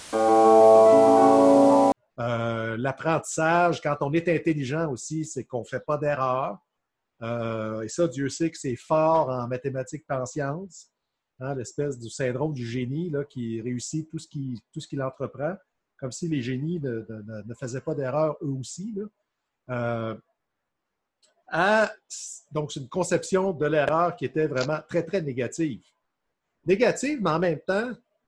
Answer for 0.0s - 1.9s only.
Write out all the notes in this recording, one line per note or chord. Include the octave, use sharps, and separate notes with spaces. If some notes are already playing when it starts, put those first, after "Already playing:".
A2 G5
A2
A3
A2
G3 G5
E5
C#3
C#3 G4
F#4
C#3
G3
B2
G3 A4